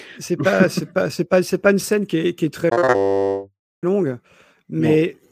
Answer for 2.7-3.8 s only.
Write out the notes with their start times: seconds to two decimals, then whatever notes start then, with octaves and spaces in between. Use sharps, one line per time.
2.72 A#2
2.77 F3
2.83 C3
2.88 B2
2.94 G2